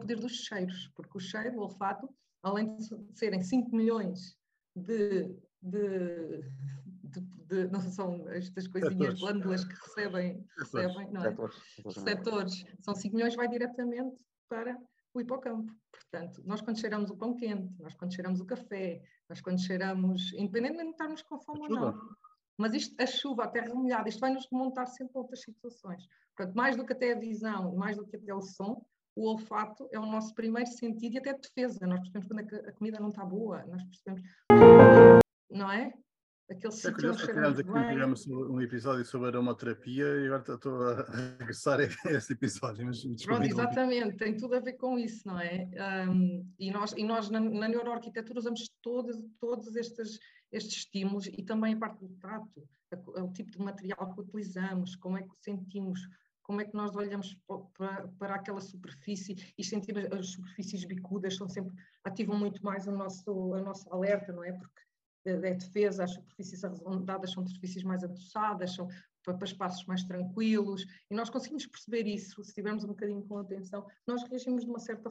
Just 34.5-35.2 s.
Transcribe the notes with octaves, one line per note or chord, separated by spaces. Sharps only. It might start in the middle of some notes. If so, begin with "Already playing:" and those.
Already playing: A#2 G#4
F3 A#4
A#2 C5
F3 A#4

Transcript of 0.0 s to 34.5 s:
poder dos cheiros, porque o cheiro, o olfato, além de serem 5 milhões de, de, de, de, não são estas coisinhas glândulas que recebem, recebem não é? Setores. São 5 milhões, vai diretamente para o hipocampo. Portanto, nós quando cheiramos o pão quente, nós quando cheiramos o café, nós quando cheiramos, independentemente de estarmos com fome ou não, mas isto, a chuva, a terra molhada, isto vai nos remontar sempre a outras situações. Portanto, mais do que até a visão, mais do que até o som, o olfato é o nosso primeiro sentido e até defesa. Nós percebemos quando a comida não está boa, nós percebemos,